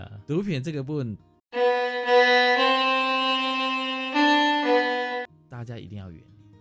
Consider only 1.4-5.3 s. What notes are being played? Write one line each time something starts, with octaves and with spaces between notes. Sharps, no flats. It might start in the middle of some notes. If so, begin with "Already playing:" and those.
B3
B3
C4
D4
B3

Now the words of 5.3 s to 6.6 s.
大家一定要远离。